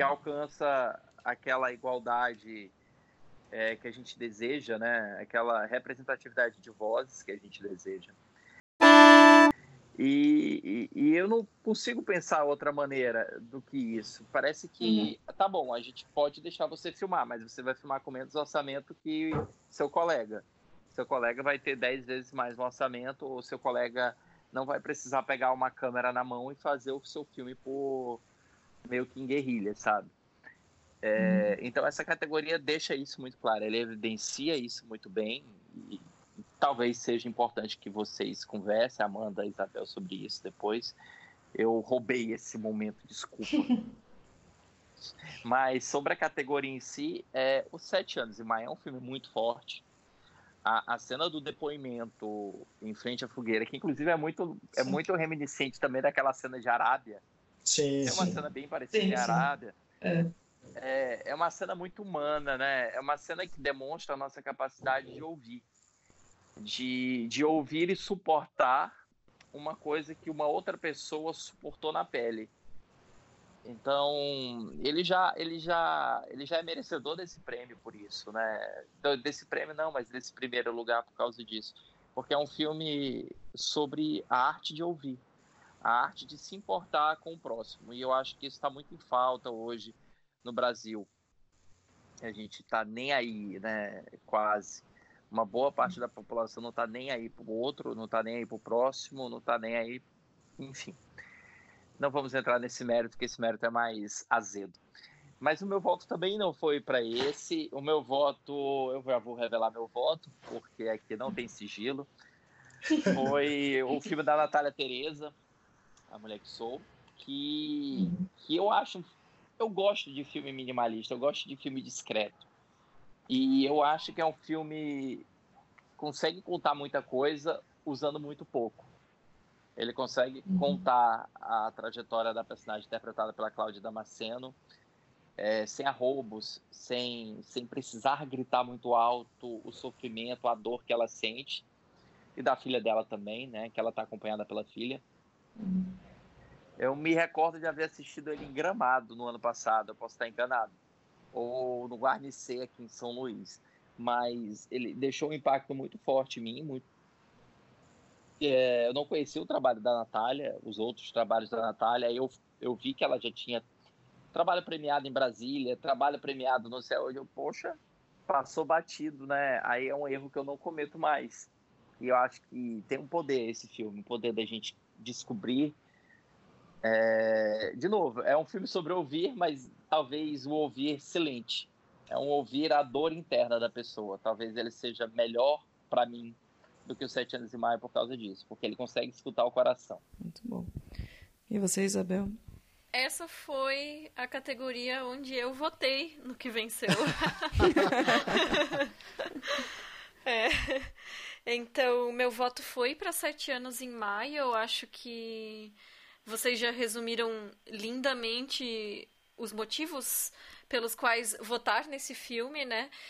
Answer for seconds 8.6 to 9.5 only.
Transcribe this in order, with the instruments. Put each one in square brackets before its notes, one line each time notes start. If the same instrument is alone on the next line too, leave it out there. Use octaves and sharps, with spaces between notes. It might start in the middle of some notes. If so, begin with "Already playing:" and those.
[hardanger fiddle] D4 [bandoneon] E4 A5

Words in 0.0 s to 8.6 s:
que alcança aquela igualdade é, que a gente deseja, né? Aquela representatividade de vozes que a gente deseja.